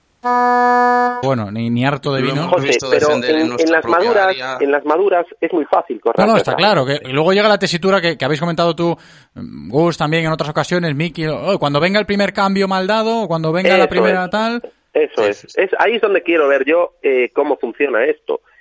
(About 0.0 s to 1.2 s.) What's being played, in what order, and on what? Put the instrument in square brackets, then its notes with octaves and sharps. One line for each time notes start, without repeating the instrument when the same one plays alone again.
[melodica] B3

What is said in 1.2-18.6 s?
bueno, ni, ni harto de vino. José, pero en, las maduras, en las maduras es muy fácil correr. No, no, está claro. Que, y luego llega la tesitura que, habéis comentado tú, Gus, también en otras ocasiones, Miki, oh, cuando venga el primer cambio mal dado, cuando venga la primera tal eso es. es. Ahí es donde quiero ver yo eh, cómo funciona esto.